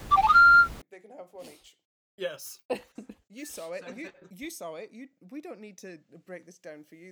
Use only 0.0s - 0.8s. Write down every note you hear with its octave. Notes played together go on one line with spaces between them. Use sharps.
D6
G5
A5
D#6
F6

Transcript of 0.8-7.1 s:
They can have one each. Yes. You saw it. You you saw it. You we don't need to break this down for you.